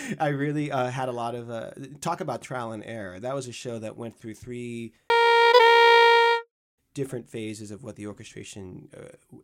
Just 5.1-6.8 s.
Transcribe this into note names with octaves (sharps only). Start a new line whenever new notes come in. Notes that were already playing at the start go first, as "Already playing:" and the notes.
Already playing: A#4
B4
A#4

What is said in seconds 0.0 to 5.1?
I really uh, had a lot of uh, talk about trial and error. That was a show that went through three